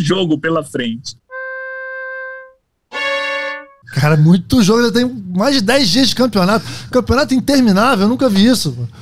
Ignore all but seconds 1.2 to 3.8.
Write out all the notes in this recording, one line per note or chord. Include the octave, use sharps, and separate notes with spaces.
C5
D4 C#5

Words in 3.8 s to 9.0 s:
Cara, muito jogo, ainda tem mais de 10 dias de campeonato. Campeonato interminável, eu nunca vi isso.